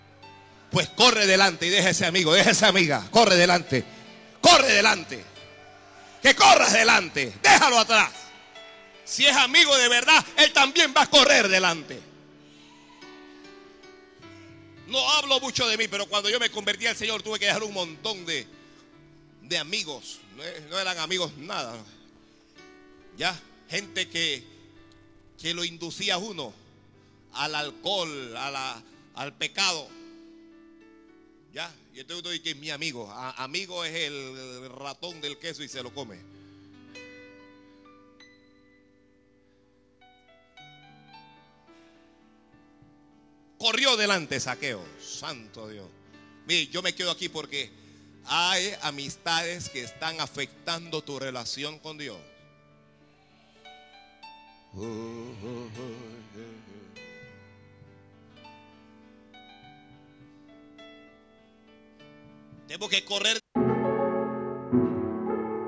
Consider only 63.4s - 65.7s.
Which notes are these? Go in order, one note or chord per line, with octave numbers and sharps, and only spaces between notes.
C3 F#3 A3 G#4
A4
C#5
G#4
A2 F#3 A3
G#4
A4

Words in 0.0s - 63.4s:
Pues corre delante y deja ese amigo, deja esa amiga. Corre delante. Corre delante. Que corras delante. Déjalo atrás. Si es amigo de verdad, él también va a correr delante. No hablo mucho de mí, pero cuando yo me convertí al Señor tuve que dejar un montón de, de amigos. No eran amigos nada. Ya gente que, que lo inducía a uno al alcohol, a la, al pecado. Ya, y entonces uno dice que es mi amigo. amigo es el ratón del queso y se lo come. Corrió delante saqueo. Santo Dios. Mire, yo me quedo aquí porque hay amistades que están afectando tu relación con Dios. Tengo que correr